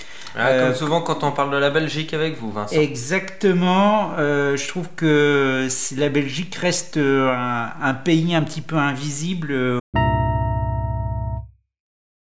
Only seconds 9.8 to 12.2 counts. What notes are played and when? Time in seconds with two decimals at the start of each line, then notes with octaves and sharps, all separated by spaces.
9.94 C2 G2 A#2 E5 A#5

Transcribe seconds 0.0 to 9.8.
Ah, comme euh, souvent quand on parle de la Belgique avec vous, Vincent. Exactement. Euh, je trouve que la Belgique reste un, un, pays un petit peu invisible euh,